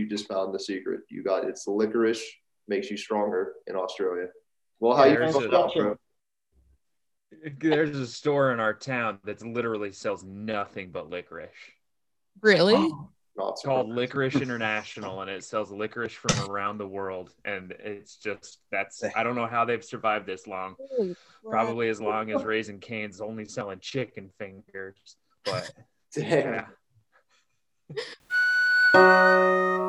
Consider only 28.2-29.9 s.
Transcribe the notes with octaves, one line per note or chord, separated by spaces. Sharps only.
F#6
F#3 D#5